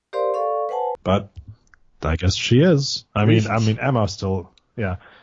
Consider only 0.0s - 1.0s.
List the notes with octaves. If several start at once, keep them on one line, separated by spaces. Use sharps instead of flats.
G4 A#4 C5 D5 F5 C6
A4 D5 F5 C#6
B4 C5 F#5 G#5 A5